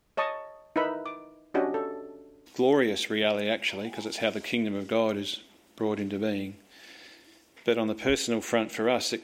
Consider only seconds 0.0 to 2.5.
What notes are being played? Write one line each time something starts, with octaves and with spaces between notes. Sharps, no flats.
C#5 D#5 A5 C#6 D#6
D#4 E4 A#4 B4 E5 B5
D6
C#4 D4 F#4 G4 D#5
A4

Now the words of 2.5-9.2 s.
glorious reality actually, because it's how the kingdom of God is brought into being. But on the personal front for us, it